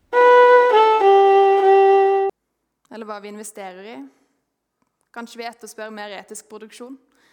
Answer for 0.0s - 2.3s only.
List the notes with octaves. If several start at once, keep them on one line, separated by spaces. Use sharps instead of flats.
B4
A4
G4
G4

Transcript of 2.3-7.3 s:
Eller hva vi investerer i? Kanskje vi etterspør mer etisk produksjon